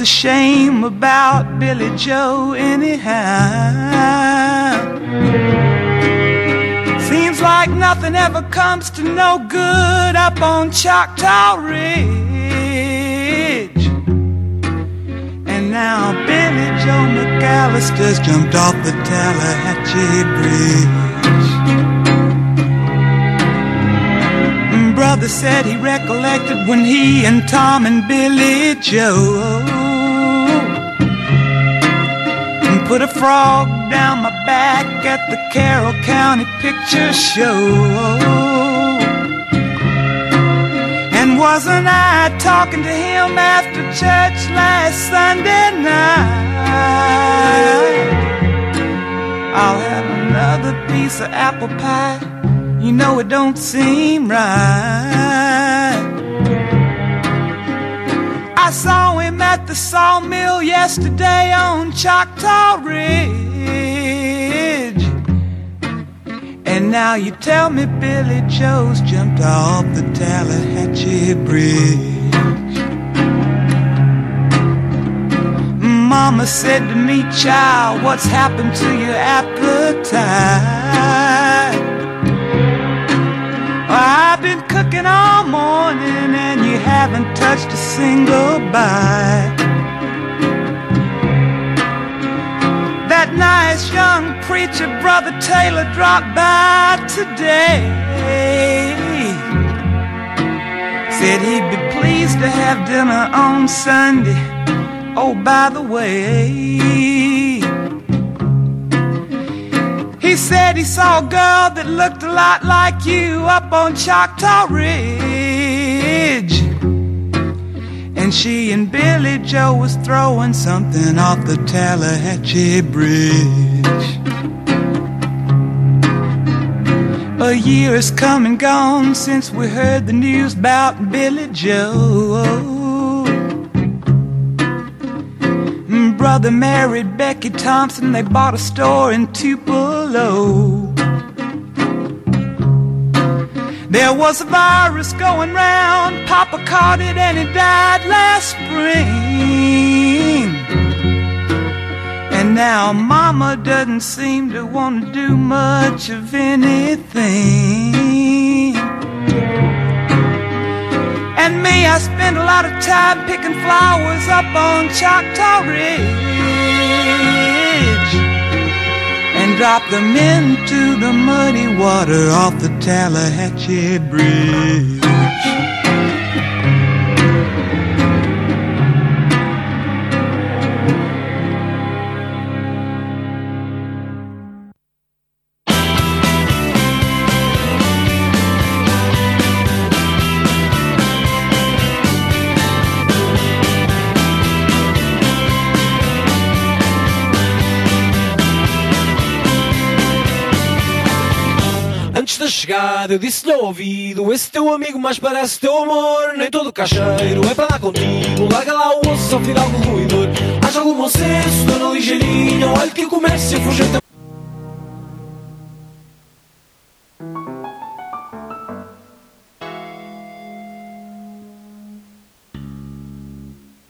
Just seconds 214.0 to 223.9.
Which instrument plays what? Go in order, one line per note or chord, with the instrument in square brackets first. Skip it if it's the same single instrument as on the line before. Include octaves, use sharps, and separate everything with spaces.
[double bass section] B1 D#3
[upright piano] E3
C#6
C3
G#5
A5
F#5
D6
D2
E6
G1
[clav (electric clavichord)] E3 [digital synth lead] G#3 [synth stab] F#4 E5 C#6 [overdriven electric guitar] F5
[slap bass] C#2